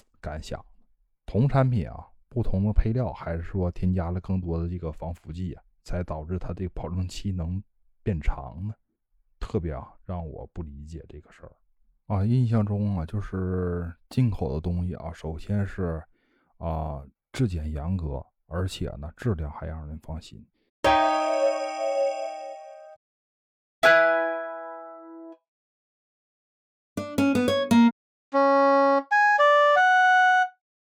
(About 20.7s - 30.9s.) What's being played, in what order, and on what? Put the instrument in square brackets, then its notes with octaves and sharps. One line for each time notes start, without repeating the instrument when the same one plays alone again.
[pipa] D#4 [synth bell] C#5 E5 [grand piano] D#5 G5
[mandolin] E4 B4 G#5 F#6
[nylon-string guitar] D4
C#4
B3
C#5
A#3
[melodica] C#4
G#5
D5
F#5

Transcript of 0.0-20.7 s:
感想？同产品啊，不同的配料，还是说添加了更多的这个防腐剂啊，才导致它这保质期能变长呢？特别啊，让我不理解这个事儿。啊，印象中啊，就是进口的东西啊，首先是啊质检严格，而且呢质量还让人放心。